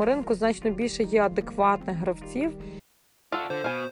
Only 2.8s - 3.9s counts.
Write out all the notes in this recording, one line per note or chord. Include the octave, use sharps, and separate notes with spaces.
D4 F4 F#4 A4
D3 C5
B2 F5 G#5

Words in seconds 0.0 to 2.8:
ринку значно більше є адекватних гравців,